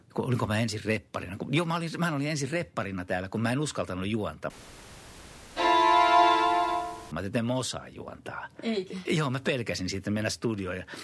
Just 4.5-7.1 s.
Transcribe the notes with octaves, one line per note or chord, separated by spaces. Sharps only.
E4 F4 A4 F5 A5